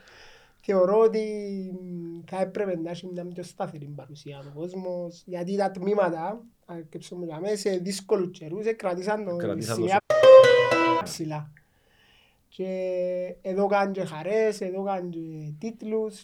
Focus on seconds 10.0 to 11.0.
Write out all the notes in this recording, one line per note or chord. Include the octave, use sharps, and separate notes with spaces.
D#5
C5
B4
E4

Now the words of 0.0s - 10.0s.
θεωρώ ότι θα έπρεπε να έχει μια πιο σταθερή παρουσία ο κόσμος, γιατί τα τμήματα, αν σκέψουμε για μέσα, σε δύσκολους καιρούς, ε, κρατήσαν το Κρατήσαν το σημεία σώμα.